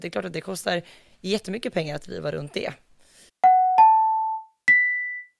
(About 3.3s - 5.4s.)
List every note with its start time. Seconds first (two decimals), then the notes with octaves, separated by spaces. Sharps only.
3.44 F#5
3.78 A5
4.68 B6